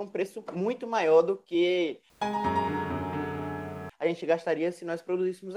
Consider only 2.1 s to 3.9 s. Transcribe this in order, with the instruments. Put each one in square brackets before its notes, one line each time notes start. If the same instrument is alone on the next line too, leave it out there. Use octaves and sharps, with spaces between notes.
[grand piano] G#3 G#5
A#5
F#2 A#5
A#5
D3
F#2
D3